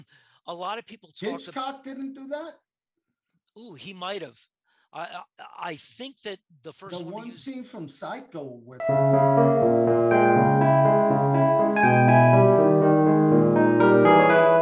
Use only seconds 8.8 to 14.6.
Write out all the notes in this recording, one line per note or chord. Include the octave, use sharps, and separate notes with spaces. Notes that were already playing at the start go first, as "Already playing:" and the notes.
Already playing: E5
C#3
C#3
A#3
A#2
A#2
G#3 G5
C#3
E4
G#3
C#3
E4
G#3
G#5
B2 G5
E4 G#5
G3
D#3
D#3
G#3
A#2
D#4
G3 A#4
E3 G#4
C#5
E4 B4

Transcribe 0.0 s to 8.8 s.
a lot of people talk about, Hitchcock didn't do that. ooh, he might have. I, I I think that the first the one, one use- scene from Psycho where